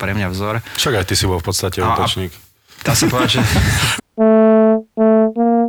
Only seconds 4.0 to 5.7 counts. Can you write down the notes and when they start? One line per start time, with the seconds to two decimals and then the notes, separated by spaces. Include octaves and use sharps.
4.20 A3
4.98 A3
5.37 A#3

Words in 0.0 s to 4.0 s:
pre mňa vzor. Však aj ty si bol v podstate a, útočník. Dá sa povedať, že...